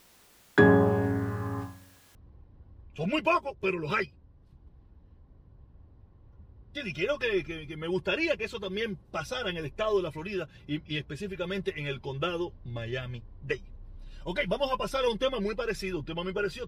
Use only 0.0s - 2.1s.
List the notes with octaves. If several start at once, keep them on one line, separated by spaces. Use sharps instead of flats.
A1 F#2 G#3 G#6